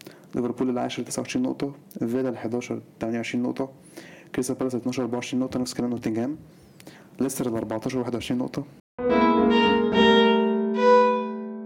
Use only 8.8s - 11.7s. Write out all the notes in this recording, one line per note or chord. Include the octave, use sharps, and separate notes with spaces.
B3
G#3 A#3 E4
G#3 A#3
A#4
G#3 A#3
G3 A3 A#4
B4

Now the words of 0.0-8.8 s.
ليفربول العاشر 29 نقطة فيلا ال 11 28 نقطة كريستال بالاس 12 24 نقطة نفس كلام نوتنجهام. ليستر ال 14 21 نقطة.